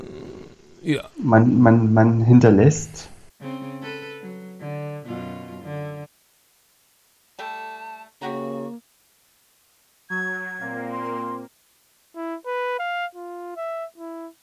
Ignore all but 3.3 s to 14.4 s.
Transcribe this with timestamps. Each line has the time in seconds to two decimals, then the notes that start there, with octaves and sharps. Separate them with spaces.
3.40 C#3 C4
3.81 A4 B4
4.21 F#3
4.60 D3
5.05 F#2 B2 F4
5.63 D3
7.39 G3 A3 G5 A5
8.22 C#3 A#3 F#4 G4 F#5 A#5
10.10 F#3 G#6
10.61 A#2 A#3 C4
10.91 C6
12.16 E4
12.46 B4
12.79 F5
13.15 F4
13.56 E5
13.98 E4